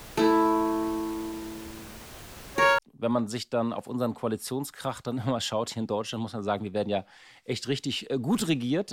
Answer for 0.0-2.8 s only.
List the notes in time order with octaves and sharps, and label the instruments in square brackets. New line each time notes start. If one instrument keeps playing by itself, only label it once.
[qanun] A3 E4
[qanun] A#4 [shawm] C#5